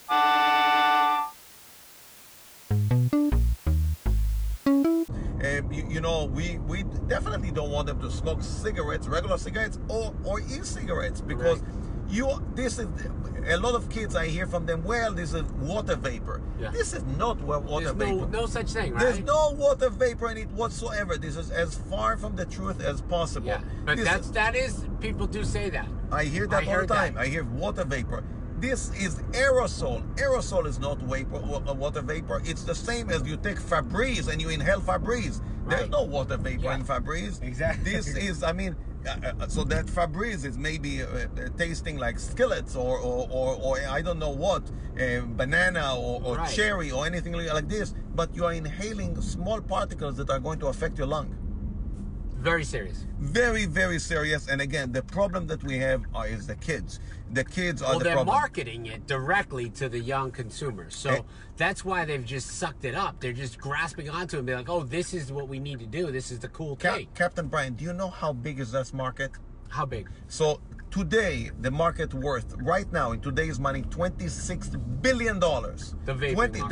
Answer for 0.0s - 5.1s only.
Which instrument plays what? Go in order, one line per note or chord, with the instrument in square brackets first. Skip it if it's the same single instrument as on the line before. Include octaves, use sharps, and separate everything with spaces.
[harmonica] F#5 A5 D6
[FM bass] G#2
B2
D4
A#1
D#2
G#1
C#4
E4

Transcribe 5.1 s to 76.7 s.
Um, you, you know, we we definitely don't want them to smoke cigarettes, regular cigarettes, or or e-cigarettes because Right. You. This is a lot of kids. I hear from them. Well, this is water vapor. Yeah. This is not wa- water There's vapor. no no such thing, right? There's no water vapor in it whatsoever. This is as far from the truth as possible. Yeah, but This- that's that is people do say that. I hear that I all the time. that. I hear water vapor. This is aerosol. Aerosol is not vapor, wa- water vapor. It's the same as you take Febreze and you inhale Febreze. There's no water vapor Yeah. in Febreze. Exactly. This is, I mean, so that Febreze is maybe uh, uh, tasting like Skittles or, or, or, or I don't know what, uh, banana or, or Right. cherry or anything like like this, but you are inhaling small particles that are going to affect your lung Very serious. very very serious and again the problem that we have are, is the kids the kids are Well, the they're problem marketing it directly to the young consumers, so Eh. that's why they've just sucked it up. They're just grasping onto it and be like, "Oh, this is what we need to do. This is the cool Ca- thing." captain brien do you know how big is this market How big? so today the market worth right now in today's money 26 billion dollars The vaping market.